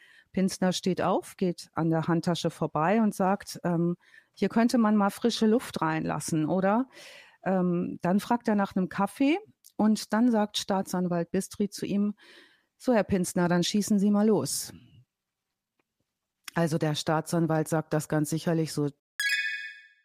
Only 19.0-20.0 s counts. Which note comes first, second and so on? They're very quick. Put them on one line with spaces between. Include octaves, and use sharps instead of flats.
G#6 B6 C#7 D#7 A6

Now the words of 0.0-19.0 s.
Pinsner steht auf, geht an der Handtasche vorbei und sagt, ähm, hier könnte man mal frische Luft reinlassen, oder? Ähm, dann fragt er nach einem Kaffee und dann sagt Staatsanwalt Bistri zu ihm, so Herr Pinsner, dann schießen Sie mal los. Also der Staatsanwalt sagt das ganz sicherlich so.